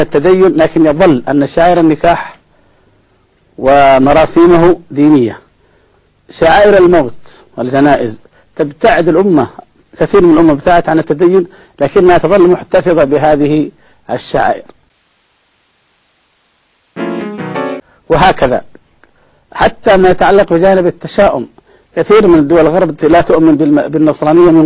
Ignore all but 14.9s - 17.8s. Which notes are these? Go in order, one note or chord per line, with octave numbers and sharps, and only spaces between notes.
F3 A3 A#3 C#4 E4 F4
G#3
B2 D#3 F#3 B3
C4 C#4 F#4 A4 C#5 D5